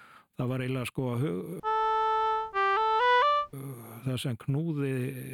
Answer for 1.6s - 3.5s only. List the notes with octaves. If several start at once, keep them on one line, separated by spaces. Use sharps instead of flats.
A4
G4
A4
B4
D5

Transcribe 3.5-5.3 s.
það sem knúði